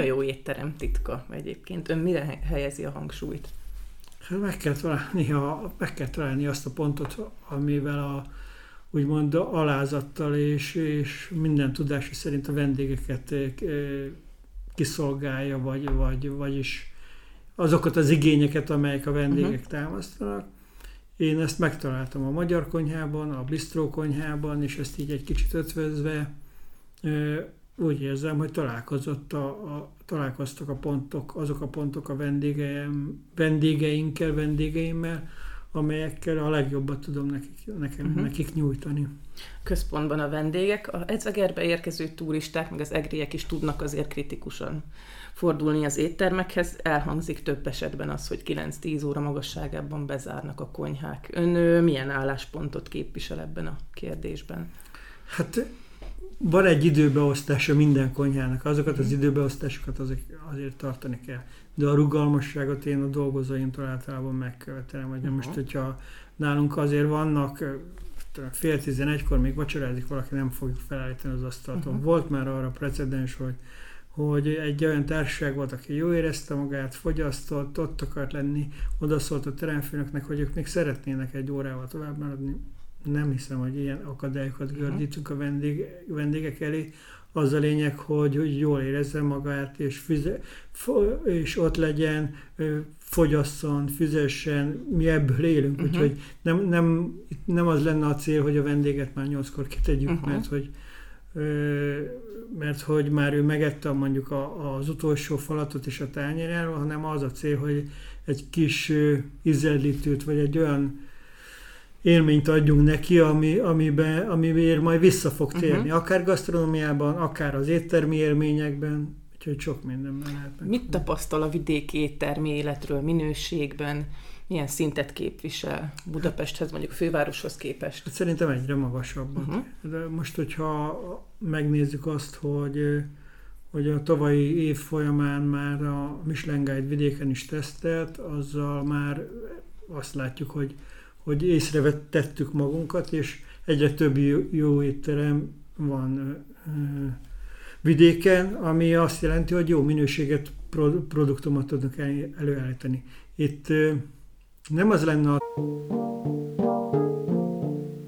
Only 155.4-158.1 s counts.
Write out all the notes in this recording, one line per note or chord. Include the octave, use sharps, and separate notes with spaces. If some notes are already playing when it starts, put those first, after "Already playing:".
Already playing: A#4
D3
G3 A#3
D3
G3 A#3
D3 G#4
F3 A#3
D3